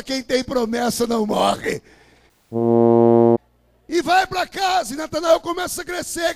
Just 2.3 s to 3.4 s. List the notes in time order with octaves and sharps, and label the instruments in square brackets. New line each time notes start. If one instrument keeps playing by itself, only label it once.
[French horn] A#2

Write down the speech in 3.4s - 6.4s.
E vai para casa, e Natanael começa a crescer,